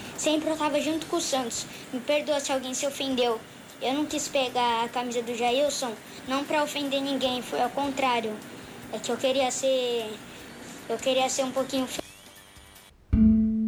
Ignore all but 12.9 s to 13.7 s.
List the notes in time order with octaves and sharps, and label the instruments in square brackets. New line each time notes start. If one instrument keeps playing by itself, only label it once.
[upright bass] A3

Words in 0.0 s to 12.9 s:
Sempre eu tava junto com o Santos. Me perdoa se alguém se ofendeu. Eu não quis pegar a camisa do Jailson, não para ofender ninguém, foi ao contrário. É que eu queria ser. Eu queria ser um pouquinho.